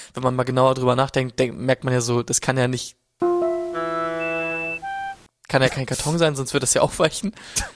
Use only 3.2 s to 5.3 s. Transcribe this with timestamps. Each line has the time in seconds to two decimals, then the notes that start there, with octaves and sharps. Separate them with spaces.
3.22 F4
3.42 E5
3.75 E3 E6
4.20 E7
4.82 G5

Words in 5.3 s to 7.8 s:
kann ja kein Karton sein, sonst wird das ja aufweichen.